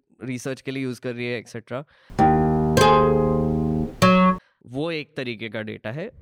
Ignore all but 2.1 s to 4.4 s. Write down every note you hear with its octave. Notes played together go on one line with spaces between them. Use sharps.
D#2
G#4 C5
F#3